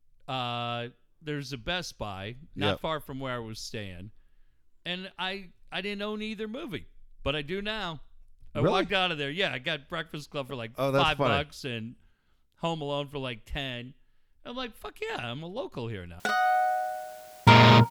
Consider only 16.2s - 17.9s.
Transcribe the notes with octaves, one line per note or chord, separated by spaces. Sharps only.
D#5 F#5
A#2 G#3 A#4